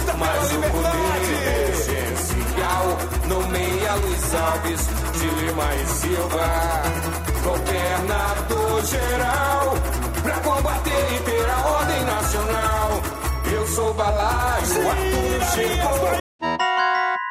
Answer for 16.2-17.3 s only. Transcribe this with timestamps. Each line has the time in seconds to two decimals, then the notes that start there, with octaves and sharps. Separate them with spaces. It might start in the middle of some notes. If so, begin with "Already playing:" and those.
16.42 E2 E4 A#5
16.59 F#4 F5 F#5 B5 A#6 F7
16.77 C6 F#6 G#6
16.95 B6